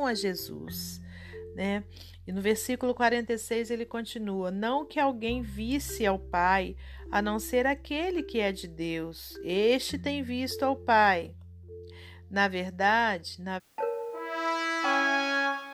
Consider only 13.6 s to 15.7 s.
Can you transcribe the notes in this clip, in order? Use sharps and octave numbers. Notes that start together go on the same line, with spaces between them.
A#4 C#5 A5
E4
C#4 G5 G#5